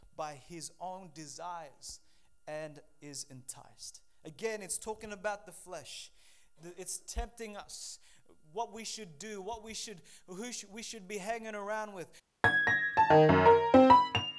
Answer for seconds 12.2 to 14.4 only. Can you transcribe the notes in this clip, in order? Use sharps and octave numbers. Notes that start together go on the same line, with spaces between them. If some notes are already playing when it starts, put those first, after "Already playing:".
G#6
A#6
A5
D#3
F#2
A#4
C4
B5
F7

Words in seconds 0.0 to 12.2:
by his own desires and is enticed. Again, it's talking about the flesh. It's tempting us what we should do, what we should, who should, we should be hanging around with.